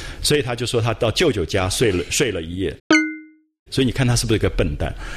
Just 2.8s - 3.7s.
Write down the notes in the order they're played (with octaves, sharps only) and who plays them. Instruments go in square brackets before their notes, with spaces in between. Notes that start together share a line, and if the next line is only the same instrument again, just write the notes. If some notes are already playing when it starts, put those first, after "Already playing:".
[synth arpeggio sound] D#4 F#6 C7